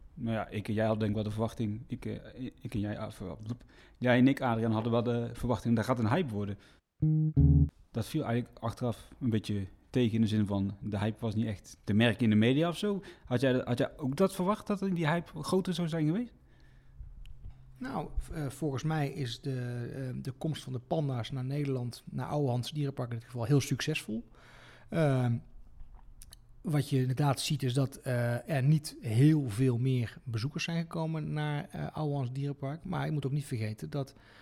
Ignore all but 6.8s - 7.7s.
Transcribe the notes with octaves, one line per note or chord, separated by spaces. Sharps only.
D#3
D#2 C#3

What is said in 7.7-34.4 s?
Dat viel eigenlijk achteraf een beetje tegen in de zin van de hype was niet echt te merken in de media of zo. Had jij, had jij ook dat verwacht dat die hype groter zou zijn geweest? Nou, uh, volgens mij is de, uh, de komst van de panda's naar Nederland, naar Ouwehands Dierenpark in dit geval, heel succesvol. Uh, wat je inderdaad ziet is dat uh, er niet heel veel meer bezoekers zijn gekomen naar uh, Dierenpark. Maar je moet ook niet vergeten dat